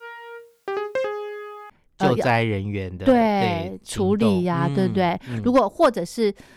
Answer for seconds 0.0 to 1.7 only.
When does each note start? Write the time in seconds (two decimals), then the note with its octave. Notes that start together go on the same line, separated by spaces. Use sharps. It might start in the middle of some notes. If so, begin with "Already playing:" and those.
Already playing: A#4
0.68 G4
0.77 G#4
0.95 C5
1.04 G#4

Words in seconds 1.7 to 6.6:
呃救灾人员的对处理呀、对不对？嗯如果或者是